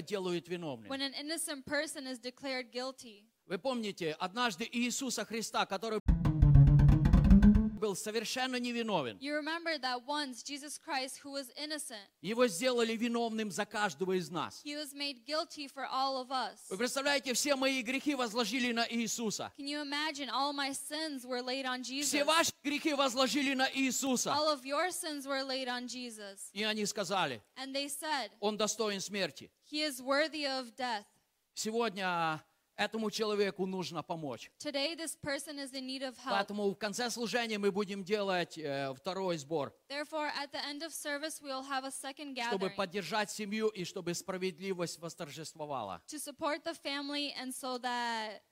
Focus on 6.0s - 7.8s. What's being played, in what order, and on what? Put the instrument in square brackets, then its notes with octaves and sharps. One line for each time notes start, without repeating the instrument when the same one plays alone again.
[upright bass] E3
D#3
D3
C#3
D3
D3
E3
D#3
E3
F3
E3
F#3
G3
G#3
A3